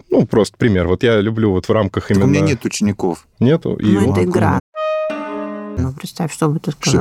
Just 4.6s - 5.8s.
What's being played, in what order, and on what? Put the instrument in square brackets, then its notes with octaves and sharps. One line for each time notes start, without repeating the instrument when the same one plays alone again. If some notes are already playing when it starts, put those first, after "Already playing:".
[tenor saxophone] D#5
[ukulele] D4
[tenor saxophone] G#3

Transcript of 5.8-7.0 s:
Ну, представь, что бы ты сказал.